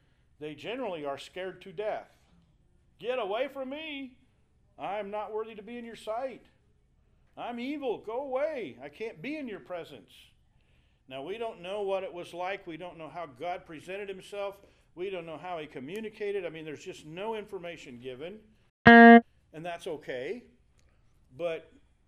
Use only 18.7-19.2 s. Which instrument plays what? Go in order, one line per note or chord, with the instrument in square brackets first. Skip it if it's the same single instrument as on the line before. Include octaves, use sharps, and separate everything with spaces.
[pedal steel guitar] A#3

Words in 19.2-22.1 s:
and that's okay. But